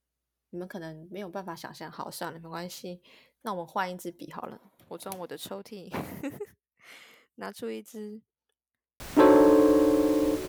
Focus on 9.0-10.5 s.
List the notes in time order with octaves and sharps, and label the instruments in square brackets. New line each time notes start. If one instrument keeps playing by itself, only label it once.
[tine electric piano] D4 D#4 F#4 A4 C5 C#5